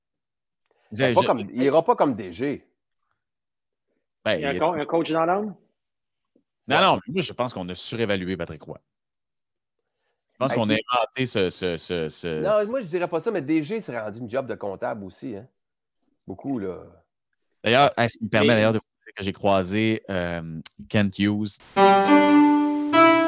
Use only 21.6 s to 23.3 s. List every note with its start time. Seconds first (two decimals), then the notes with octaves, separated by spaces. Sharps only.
21.77 G3
22.05 D4
22.93 E4